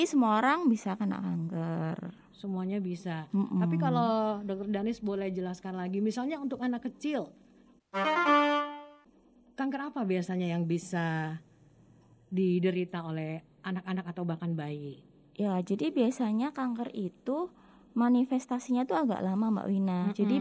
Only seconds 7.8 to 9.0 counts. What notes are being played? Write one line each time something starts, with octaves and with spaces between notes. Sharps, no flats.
G3
D#4
F4
D4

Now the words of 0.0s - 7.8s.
semua orang bisa kena kanker. Semuanya bisa. Mm-mm. Tapi kalau dokter Danis boleh jelaskan lagi, misalnya untuk anak kecil,